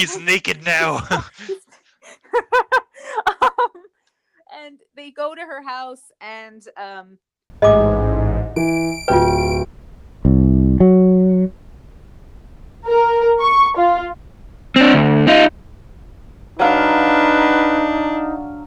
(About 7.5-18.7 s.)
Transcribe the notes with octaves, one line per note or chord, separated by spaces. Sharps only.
A1 G#2 G#4 D#5 D6
E3 D7
D1 F4 B4 G5
C2
F#3
A#4
C#6
F4
C4 D4
D2
D#4 F4
F#3 D4 D#4 B4 F5